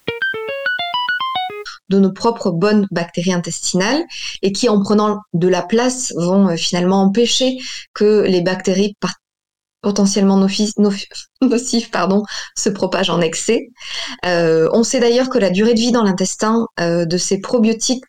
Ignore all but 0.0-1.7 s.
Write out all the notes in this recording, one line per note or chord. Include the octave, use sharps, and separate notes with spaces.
A#4
G6
A4
C#5
F#6
F5
B5
F#6
C6
F#5
G#4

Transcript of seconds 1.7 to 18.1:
de nos propres bonnes bactéries intestinales et qui, en prenant de la place, vont euh, finalement empêcher que les bactéries potentiellement nocifs, pardon, se propagent en excès. Euh, on sait d'ailleurs que la durée de vie dans l'intestin euh, de ces probiotiques,